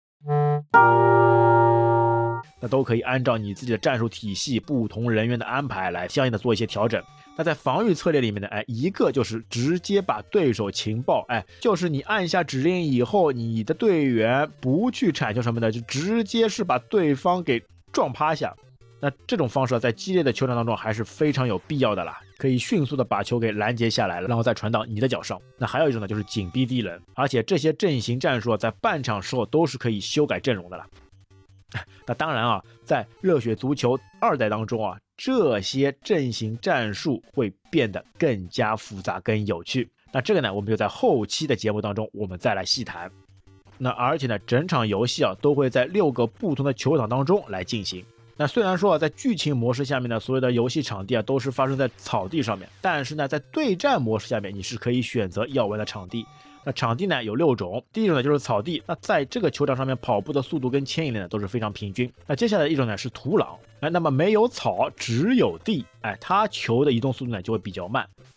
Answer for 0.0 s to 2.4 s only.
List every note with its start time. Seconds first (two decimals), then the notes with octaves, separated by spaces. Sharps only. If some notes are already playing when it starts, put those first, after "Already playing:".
0.23 D3
0.74 A#2 G4 A#4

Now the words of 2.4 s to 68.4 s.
那都可以按照你自己的战术体系、不同人员的安排来相应的做一些调整。那在防御策略里面呢，哎，一个就是直接把对手情报，哎，就是你按下指令以后，你的队员不去铲球什么的，就直接是把对方给撞趴下。那这种方式在激烈的球场当中还是非常有必要的啦，可以迅速的把球给拦截下来了，然后再传到你的脚上。那还有一种呢，就是紧逼敌人，而且这些阵型战术啊在半场时候都是可以修改阵容的了。那当然啊，在热血足球二代当中啊，这些阵型战术会变得更加复杂跟有趣。那这个呢，我们就在后期的节目当中我们再来细谈。那而且呢，整场游戏啊都会在六个不同的球场当中来进行。那虽然说啊，在剧情模式下面呢，所有的游戏场地啊都是发生在草地上面，但是呢，在对战模式下面，你是可以选择要玩的场地。那场地呢有六种，第一种呢就是草地，那在这个球场上面跑步的速度跟牵引力呢都是非常平均。那接下来一种呢是土壤，哎，那么没有草，只有地，哎，它球的移动速度呢就会比较慢。